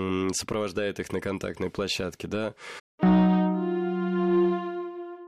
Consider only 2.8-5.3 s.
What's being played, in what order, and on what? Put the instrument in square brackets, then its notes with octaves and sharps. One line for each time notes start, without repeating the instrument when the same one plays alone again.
[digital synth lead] F#3 [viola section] D#4
[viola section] F4